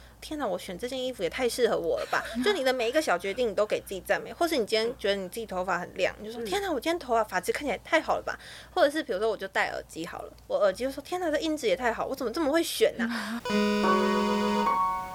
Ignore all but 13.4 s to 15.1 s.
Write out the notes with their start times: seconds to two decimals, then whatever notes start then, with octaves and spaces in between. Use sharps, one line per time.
13.45 G#3 B4
13.83 F#3
14.66 C#6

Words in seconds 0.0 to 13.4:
天哪，我选这件衣服也太适合我了吧！就你的每一个小决定，你都给自己赞美，或是你今天觉得你自己头发很亮，你就说天哪，我今天头发发质看起来太好了吧！或者是比如说，我就戴耳机好了，我耳机就说天哪，这音质也太好，我怎么这么会选呢、啊？